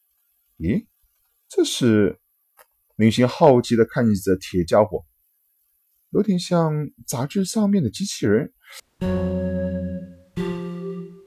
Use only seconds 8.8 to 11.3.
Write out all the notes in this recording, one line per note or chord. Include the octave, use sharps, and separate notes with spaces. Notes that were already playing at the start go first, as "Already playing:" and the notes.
F2 F#3 C#5
F3 G4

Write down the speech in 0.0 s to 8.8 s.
咦，这是？林星好奇的看着铁家伙，有点像杂志上面的机器人。